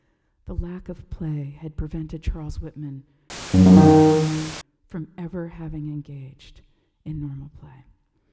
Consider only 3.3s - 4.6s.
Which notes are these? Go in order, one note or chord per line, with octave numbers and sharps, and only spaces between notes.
F#2
F#2
D#3